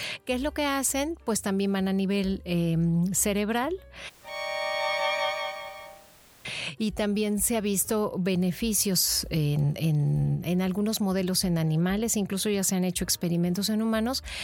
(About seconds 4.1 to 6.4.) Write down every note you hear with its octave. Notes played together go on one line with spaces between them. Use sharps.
D5 D#5 G5 A#5 C#6 D6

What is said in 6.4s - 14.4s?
y también se ha visto beneficios en, en algunos modelos en animales, incluso ya se han hecho experimentos en humanos,